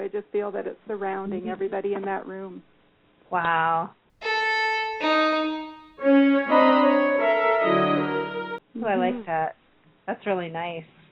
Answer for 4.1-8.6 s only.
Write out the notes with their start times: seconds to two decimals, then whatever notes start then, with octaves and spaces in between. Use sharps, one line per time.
4.22 A4
5.00 D#4
5.99 C#4 C#5
6.49 C4 D4 D#5 A#5 B5
6.82 C#5
7.17 A4 A#4 E5
7.62 D3 F#3 E4 D#5
8.00 A#4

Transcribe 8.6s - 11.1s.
mm-hmm. I like mm-hmm. that. That's really nice.